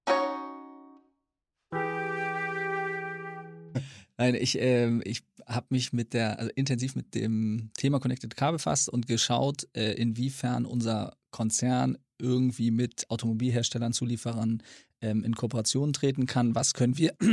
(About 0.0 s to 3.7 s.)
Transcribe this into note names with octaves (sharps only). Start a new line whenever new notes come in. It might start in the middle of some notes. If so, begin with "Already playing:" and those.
C#4 D#4 F#4 A4 C#5
E3 G4 G#4